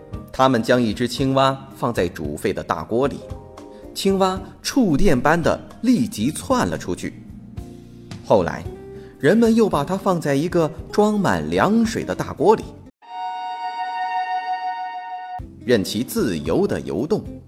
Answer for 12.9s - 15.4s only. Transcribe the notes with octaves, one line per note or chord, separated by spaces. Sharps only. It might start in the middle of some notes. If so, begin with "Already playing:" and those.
F#5 A#5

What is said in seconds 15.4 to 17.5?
任其自由地游动，